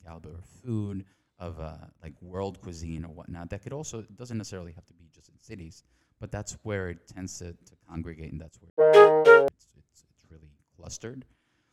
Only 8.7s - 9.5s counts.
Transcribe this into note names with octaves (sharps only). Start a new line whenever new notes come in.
D#3
G#4
C#3 A#4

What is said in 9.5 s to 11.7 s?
it's it's it's really clustered.